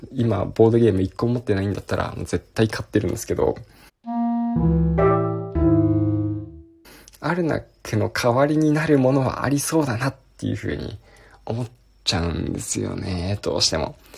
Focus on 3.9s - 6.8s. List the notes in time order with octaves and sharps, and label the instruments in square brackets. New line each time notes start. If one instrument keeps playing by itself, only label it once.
[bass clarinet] A#3
[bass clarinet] C#2 [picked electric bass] E3
[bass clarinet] A2 [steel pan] G4 D5 E5
[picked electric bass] D#2 [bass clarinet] G#2 [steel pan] E4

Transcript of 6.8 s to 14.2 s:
アルナックの代わりになるものはありそうだなっていう風に思っちゃうんですよね、どうしても。